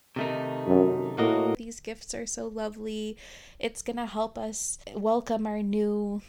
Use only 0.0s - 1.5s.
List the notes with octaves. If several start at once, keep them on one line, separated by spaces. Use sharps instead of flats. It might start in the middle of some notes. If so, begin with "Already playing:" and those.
C3 D#3 A3 D#4
F#2
A2 A#3 F#4 A#4 D#5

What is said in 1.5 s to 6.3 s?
These gifts are so lovely. It's going to help us welcome our new